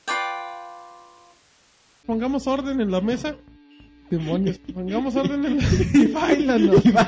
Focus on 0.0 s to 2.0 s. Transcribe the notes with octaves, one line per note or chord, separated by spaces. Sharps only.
F4 B4 D5 G5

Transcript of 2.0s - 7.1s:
Pongamos orden en la mesa. Demonios, pongamos orden en la... y bailanos.